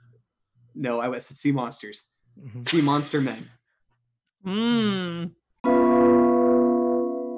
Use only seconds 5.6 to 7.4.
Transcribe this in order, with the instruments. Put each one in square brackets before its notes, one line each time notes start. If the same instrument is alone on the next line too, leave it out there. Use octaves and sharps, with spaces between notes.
[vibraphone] B3 C#4 F4 B4 E5 F5